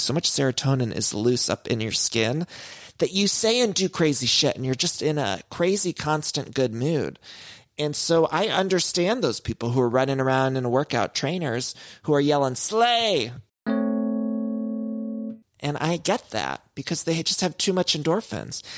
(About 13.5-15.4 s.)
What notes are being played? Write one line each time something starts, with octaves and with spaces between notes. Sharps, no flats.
A3 C4 C#5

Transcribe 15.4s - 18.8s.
And I get that because they just have too much endorphins.